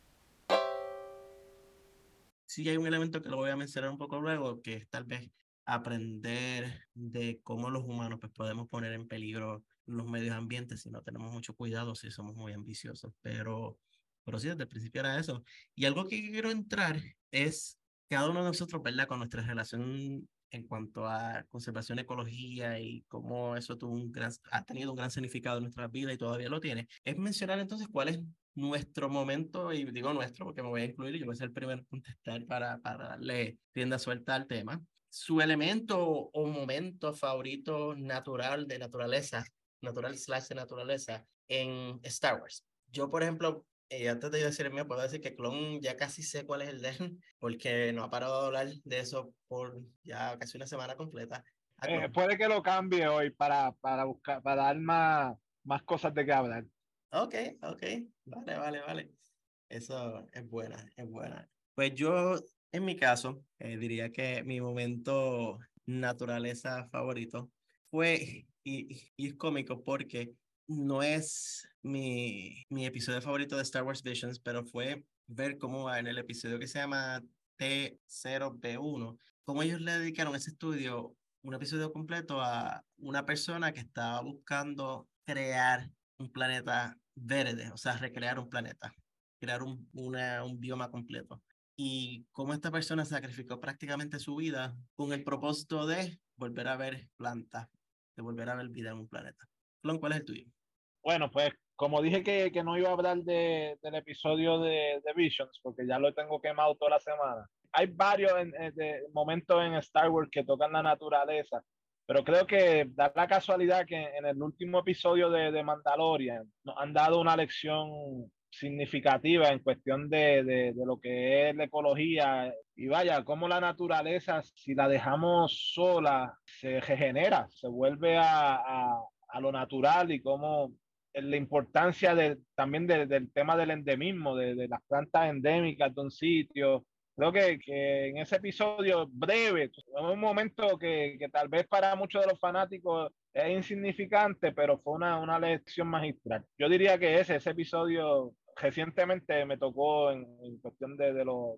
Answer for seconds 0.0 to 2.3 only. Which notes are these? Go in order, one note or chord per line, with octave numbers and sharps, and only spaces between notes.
G4 C5 C#5 E5 G5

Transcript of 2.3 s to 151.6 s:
sí hay un elemento que lo voy a mencionar un poco luego, que es tal vez aprender de cómo los humanos pues, podemos poner en peligro los medios ambientes si no tenemos mucho cuidado, si somos muy ambiciosos. Pero, pero sí, desde el principio era eso. Y algo que quiero entrar es cada uno de nosotros, ¿verdad? Con nuestra relación en cuanto a conservación, ecología y cómo eso tuvo un gran, ha tenido un gran significado en nuestra vida y todavía lo tiene, es mencionar entonces cuál es nuestro momento, y digo nuestro porque me voy a incluir y yo voy a ser el primero en contestar para, para darle tienda suelta al tema, su elemento o momento favorito natural de naturaleza, natural slash de naturaleza en Star Wars. Yo, por ejemplo, eh, antes de yo decir el mío, puedo decir que Clon ya casi sé cuál es el de él, porque no ha parado de hablar de eso por ya casi una semana completa. Eh, puede que lo cambie hoy para, para buscar, para dar más, más cosas de qué hablar. Ok, ok, vale, vale, vale. Eso es buena, es buena. Pues yo, en mi caso, eh, diría que mi momento naturaleza favorito fue, y, y cómico porque no es mi, mi episodio favorito de Star Wars Visions, pero fue ver cómo en el episodio que se llama T0B1, cómo ellos le dedicaron ese estudio, un episodio completo a una persona que estaba buscando crear un planeta verde, o sea, recrear un planeta, crear un, una, un bioma completo. Y cómo esta persona sacrificó prácticamente su vida con el propósito de volver a ver plantas, de volver a ver vida en un planeta. ¿cuál es el tuyo? Bueno, pues como dije que, que no iba a hablar de, del episodio de, de, Visions, porque ya lo tengo quemado toda la semana. Hay varios momentos en Star Wars que tocan la naturaleza, pero creo que da la casualidad que en el último episodio de, de Mandalorian nos han dado una lección significativa en cuestión de, de, de, lo que es la ecología. Y vaya, como la naturaleza, si la dejamos sola, se regenera, se vuelve a, a, a lo natural y cómo la importancia de, también del tema del endemismo, de, las plantas endémicas de un sitio. Creo que, que en ese episodio breve, un momento que, que, tal vez para muchos de los fanáticos es insignificante, pero fue una, una lección magistral. Yo diría que ese, ese episodio recientemente me tocó en, en cuestión de, de, lo,